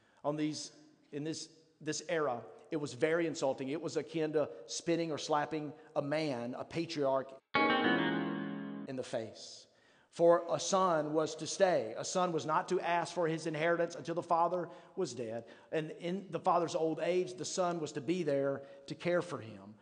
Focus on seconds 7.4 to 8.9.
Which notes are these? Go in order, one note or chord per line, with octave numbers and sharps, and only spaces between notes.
A#3 C#4 D#4 G#4 B4
C4
E3 G#3 B3 C#4 F4
A#3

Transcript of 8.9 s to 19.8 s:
in the face. For a son was to stay. A son was not to ask for his inheritance until the father was dead. And in the father's old age, the son was to be there to care for him